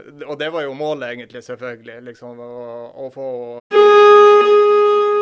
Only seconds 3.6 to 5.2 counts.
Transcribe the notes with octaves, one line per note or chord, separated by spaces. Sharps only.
G#4
G#4